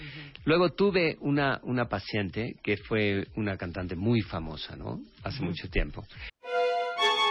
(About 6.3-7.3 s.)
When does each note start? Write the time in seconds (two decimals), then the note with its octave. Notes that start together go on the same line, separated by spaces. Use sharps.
6.45 B4 F5
6.98 G#4 A5 C#6